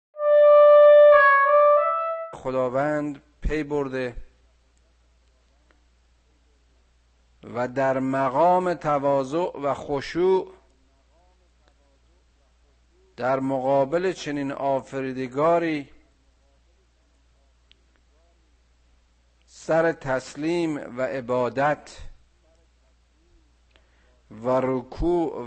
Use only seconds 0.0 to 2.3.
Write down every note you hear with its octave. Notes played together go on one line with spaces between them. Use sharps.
D5
C#5
D5
E5